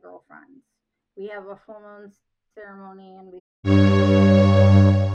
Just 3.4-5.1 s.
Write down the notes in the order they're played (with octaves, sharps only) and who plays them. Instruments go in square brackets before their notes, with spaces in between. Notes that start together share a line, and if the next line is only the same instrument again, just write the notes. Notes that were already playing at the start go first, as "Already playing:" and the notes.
[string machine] G2 C#5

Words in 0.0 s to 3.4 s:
girlfriends. We have a full moon ceremony, and we